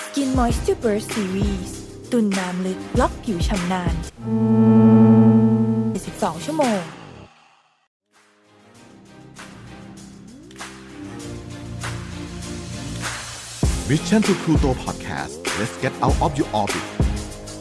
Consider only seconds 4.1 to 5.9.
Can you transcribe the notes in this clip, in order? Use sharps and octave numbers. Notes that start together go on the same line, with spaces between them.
A#2 A3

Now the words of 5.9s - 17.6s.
72 ชั่วโมง Mission to Pluto Podcast let's get out of your orbit